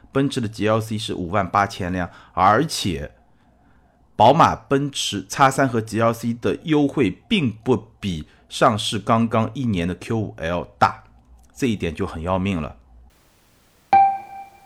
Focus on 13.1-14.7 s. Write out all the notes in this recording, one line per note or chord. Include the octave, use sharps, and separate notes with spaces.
G5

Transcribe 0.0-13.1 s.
奔驰的 GLC 是五万八千辆，而且 宝马、奔驰 X3 和 GLC 的优惠并不比上市刚刚一年的 Q5L 大，这一点就很要命了。